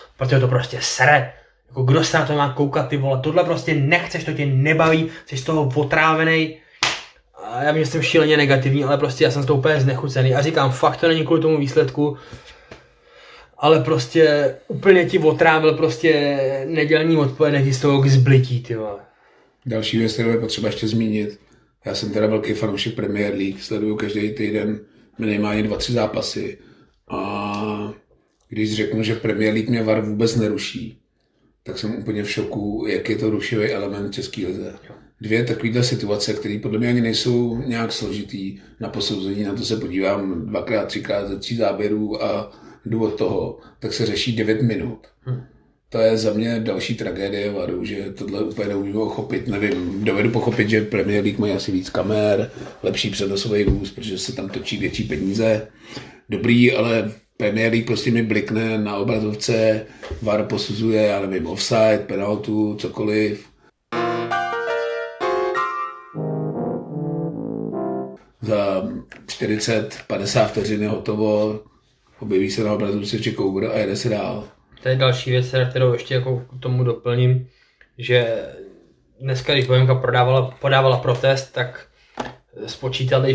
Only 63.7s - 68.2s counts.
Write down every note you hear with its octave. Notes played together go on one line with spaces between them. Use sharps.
A#2 E3 F4
F5 G5 D6 F#6 G6
A#4
A#4 D5 E5
F4 F#4 G#4 C5 C#6
C6 D6 E6 F6 A#6
G#2 C3 D#3
E2 G2 B2 F3 A#3
D3 E3
A1
C3 G3 E4 F4